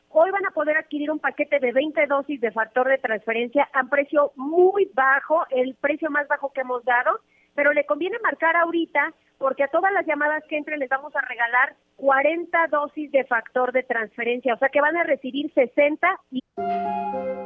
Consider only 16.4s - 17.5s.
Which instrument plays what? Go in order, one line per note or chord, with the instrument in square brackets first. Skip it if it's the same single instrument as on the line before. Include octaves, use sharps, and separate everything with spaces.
[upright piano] G3 [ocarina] F5
[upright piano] G3 [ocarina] G#5
[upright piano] C4 [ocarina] C5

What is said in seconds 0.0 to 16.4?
Hoy van a poder adquirir un paquete de 20 dosis de factor de transferencia a un precio muy bajo, el precio más bajo que hemos dado, pero le conviene marcar ahorita porque a todas las llamadas que entren les vamos a regalar 40 dosis de factor de transferencia, o sea que van a recibir 60 y